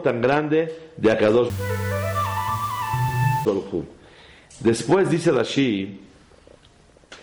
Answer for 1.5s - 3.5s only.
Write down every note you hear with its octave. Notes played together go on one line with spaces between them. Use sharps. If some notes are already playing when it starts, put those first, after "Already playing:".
Already playing: G2
B4
A4
B4
D5
E5
D6
A5
B5
A2 D6
D6
B5
A5
B2
B2
D3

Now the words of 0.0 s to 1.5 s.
tan grande de Akadosh